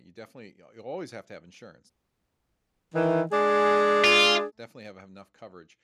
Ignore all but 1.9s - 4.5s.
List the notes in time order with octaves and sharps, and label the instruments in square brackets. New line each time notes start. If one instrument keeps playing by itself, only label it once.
[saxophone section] D#3 E3
G#3 D4 G#4
[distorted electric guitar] F4